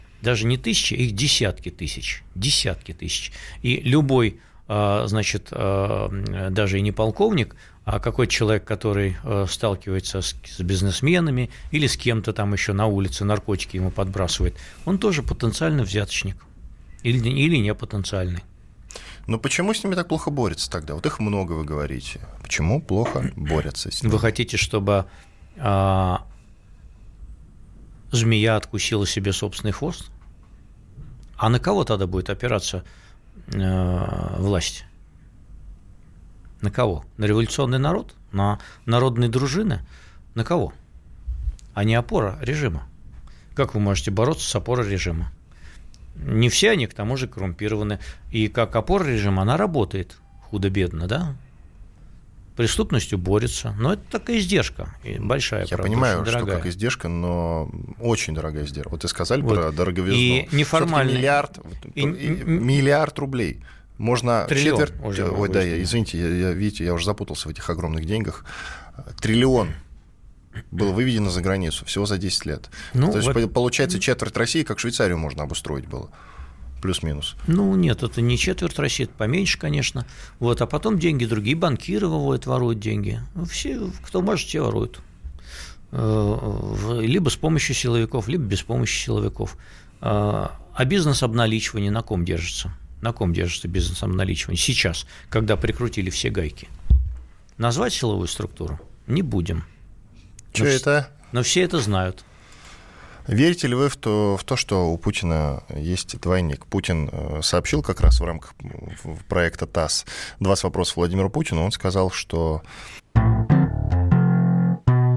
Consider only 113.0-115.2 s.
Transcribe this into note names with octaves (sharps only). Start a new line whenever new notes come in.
A#1 A2
D3 F3 B3 C4
D1
F2
C3 F3
B2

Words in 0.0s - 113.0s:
даже не тысячи, их десятки тысяч, десятки тысяч. И любой, а, значит, а, даже и не полковник, а какой человек, который а, сталкивается с бизнесменами или с кем-то там еще на улице наркотики ему подбрасывает, он тоже потенциально взяточник или, или не потенциальный. Но почему с ними так плохо борются тогда? Вот их много вы говорите. Почему плохо борются с ними? Вы хотите, чтобы а, змея откусила себе собственный хвост? А на кого тогда будет опираться э, власть? На кого? На революционный народ? На народные дружины? На кого? А не опора режима. Как вы можете бороться с опорой режима? Не все они, к тому же, коррумпированы. И как опора режима, она работает худо-бедно, да? Преступностью борется. Но это такая издержка, большая, Я правда, понимаю, что как издержка, но очень дорогая издержка. Вот вы сказали вот. про дороговизну. И неформальный... Миллиард, и... миллиард рублей. Можно Триллион четверть... Уже Ой, да, я, извините, я, я, видите, я уже запутался в этих огромных деньгах. триллион было выведено за границу всего за 10 лет. Ну, То есть, вот... получается, четверть России, как Швейцарию можно обустроить было плюс-минус? Ну, нет, это не четверть России, это поменьше, конечно. Вот, а потом деньги другие банкиры выводят, воруют деньги. Ну, все, кто может, те воруют. Э, либо с помощью силовиков, либо без помощи силовиков. Э, а бизнес обналичивания на ком держится? На ком держится бизнес обналичивания сейчас, когда прикрутили все гайки? Назвать силовую структуру? Не будем. Что это? Но все это знают. Верите ли вы в то, в то, что у Путина есть двойник? Путин э, сообщил как раз в рамках проекта ТАСС 20 вопросов Владимиру Путину. Он сказал, что